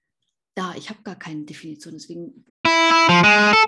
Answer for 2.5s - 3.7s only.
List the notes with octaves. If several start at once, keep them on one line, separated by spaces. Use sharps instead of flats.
E4
E4
F3
G#3
A4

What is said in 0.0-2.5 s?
da. Ich habe gar keine Definition, deswegen